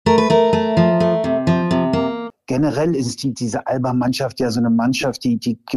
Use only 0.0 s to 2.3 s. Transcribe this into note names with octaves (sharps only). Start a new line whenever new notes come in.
A3 A#4
B4
A3 A#4
A3
F3
A3
C3
F3
C3
A#3